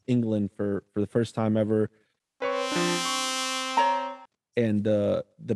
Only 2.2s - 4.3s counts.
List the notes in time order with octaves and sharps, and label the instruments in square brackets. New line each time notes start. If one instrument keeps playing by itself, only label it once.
[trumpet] C4 [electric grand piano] B4 C#5 C#6
[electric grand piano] F3 D4
C#6
[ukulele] C#5 A#5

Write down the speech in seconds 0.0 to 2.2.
England for for the first time ever,